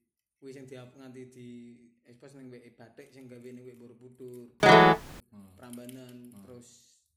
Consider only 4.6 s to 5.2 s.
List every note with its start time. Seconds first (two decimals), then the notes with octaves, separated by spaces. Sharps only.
4.63 G#3
4.66 F#3
4.69 E3
4.72 A3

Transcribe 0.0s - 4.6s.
kuwi sing diap nganti di ekspos ning WE batik sing gawe ning WE Borobudur